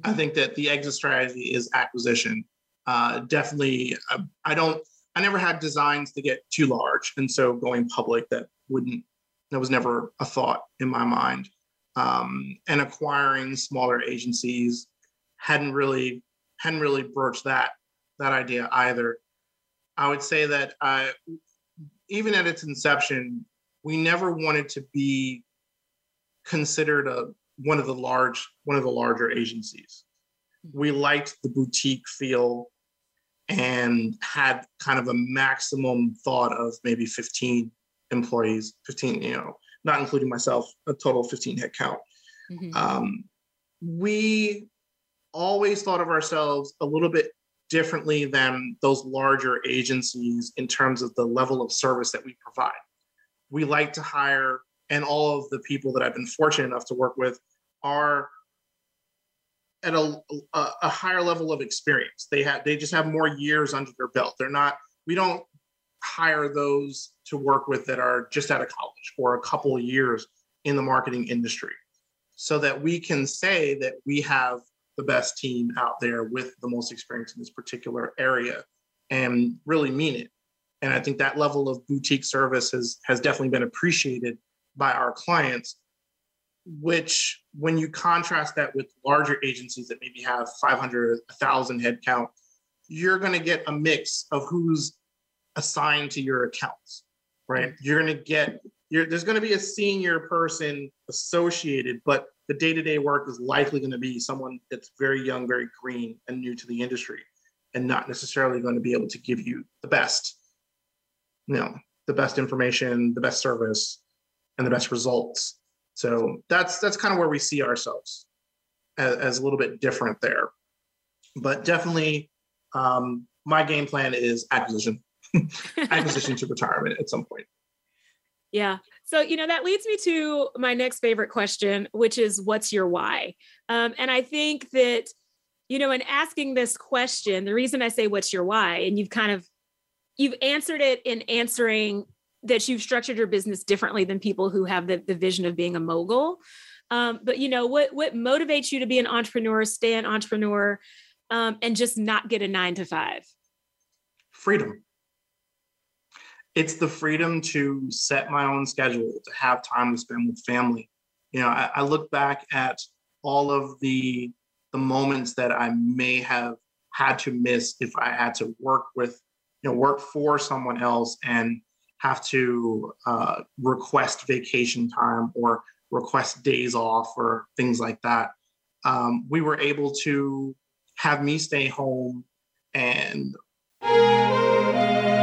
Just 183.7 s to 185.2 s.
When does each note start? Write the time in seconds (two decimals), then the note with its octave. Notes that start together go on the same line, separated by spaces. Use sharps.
183.86 B2 G#3 G#4 A#4
184.31 A#4 C5
184.76 D#5 F5